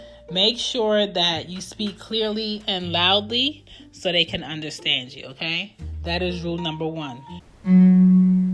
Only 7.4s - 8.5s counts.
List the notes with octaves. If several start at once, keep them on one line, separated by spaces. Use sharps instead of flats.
F#3